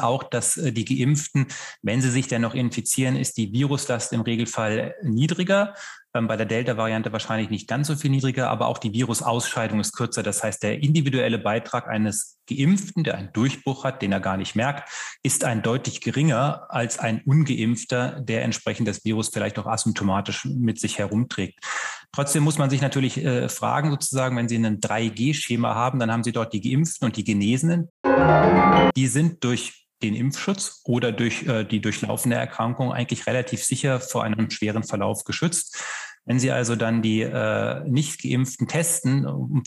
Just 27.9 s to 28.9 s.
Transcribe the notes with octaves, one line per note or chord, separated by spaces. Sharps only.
C#4 F#4 G#4 B4 C5
D#2 F6
D#4 F4 D5 E5
F#2 A4 G#5
C2 D6 C7
B1 G#3 C4 F#7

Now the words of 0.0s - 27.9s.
auch, dass äh, die Geimpften, wenn sie sich dennoch infizieren, ist die Viruslast im Regelfall niedriger. Ähm, bei der Delta-Variante wahrscheinlich nicht ganz so viel niedriger, aber auch die Virusausscheidung ist kürzer. Das heißt, der individuelle Beitrag eines Geimpften, der einen Durchbruch hat, den er gar nicht merkt, ist ein deutlich geringer als ein Ungeimpfter, der entsprechend das Virus vielleicht auch asymptomatisch mit sich herumträgt. Trotzdem muss man sich natürlich äh, fragen, sozusagen, wenn Sie ein 3G-Schema haben, dann haben Sie dort die Geimpften und die Genesenen.